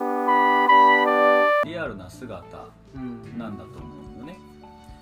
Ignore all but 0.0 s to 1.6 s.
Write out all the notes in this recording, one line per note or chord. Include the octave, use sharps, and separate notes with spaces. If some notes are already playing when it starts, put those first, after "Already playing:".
Already playing: B3 D4 G4
B5
B3 D4 G4 B5
D5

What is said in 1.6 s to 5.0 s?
リアルな姿うん。なんだと思うよね。